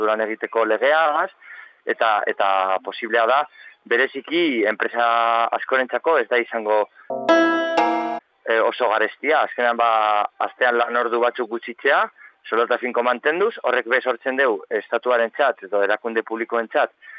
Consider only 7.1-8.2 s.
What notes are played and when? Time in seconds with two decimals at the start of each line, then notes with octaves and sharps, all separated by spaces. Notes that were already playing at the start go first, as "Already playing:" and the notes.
Already playing: C3 A#3
7.29 E4
7.77 E3 A#3